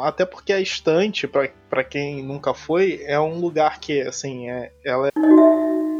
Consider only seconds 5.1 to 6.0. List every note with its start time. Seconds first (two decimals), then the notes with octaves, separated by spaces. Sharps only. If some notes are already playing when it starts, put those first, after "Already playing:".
5.16 D#4
5.23 D#5
5.30 F#4
5.38 E5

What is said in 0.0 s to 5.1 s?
Até porque a estante, pra quem nunca foi, é um lugar que, assim, é, ela